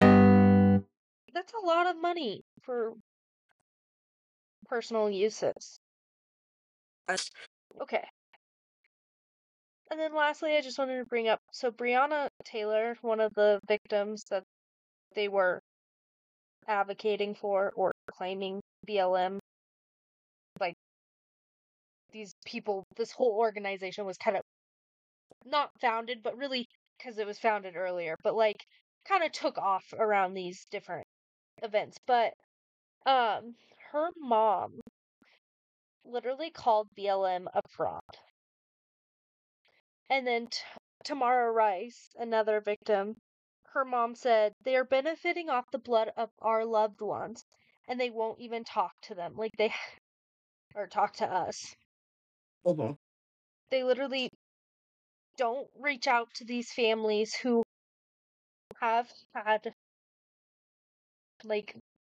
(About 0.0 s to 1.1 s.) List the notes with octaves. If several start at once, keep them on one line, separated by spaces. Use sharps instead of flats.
G2 B3 D#5